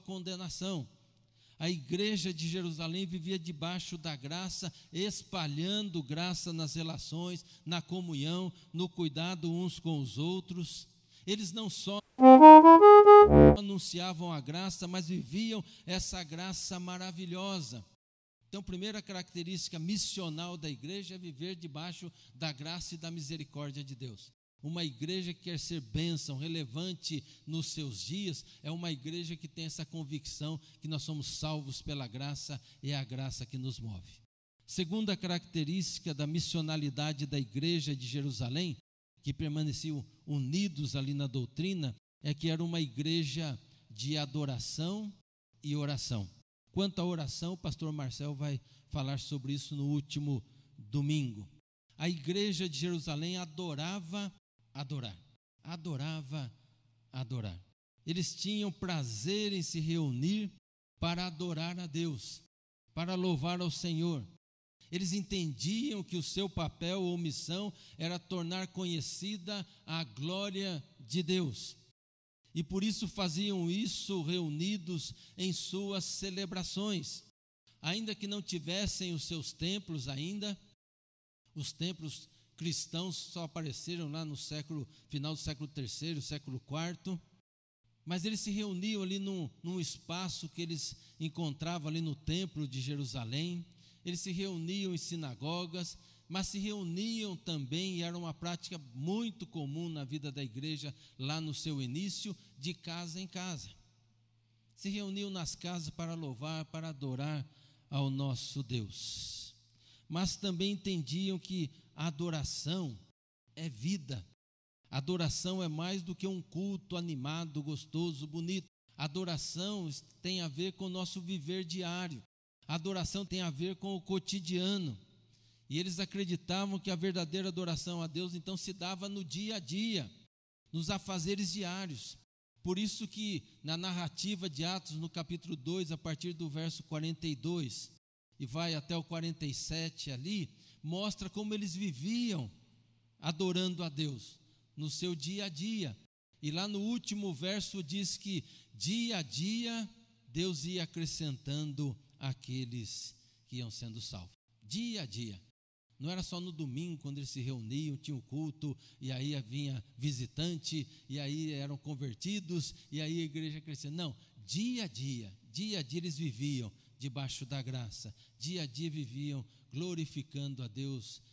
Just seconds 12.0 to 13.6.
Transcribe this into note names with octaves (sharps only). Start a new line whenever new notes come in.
C4
D#4
E4
G#4
G#4
D2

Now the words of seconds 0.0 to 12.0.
condenação. A igreja de Jerusalém vivia debaixo da graça, espalhando graça nas relações, na comunhão, no cuidado uns com os outros. Eles não só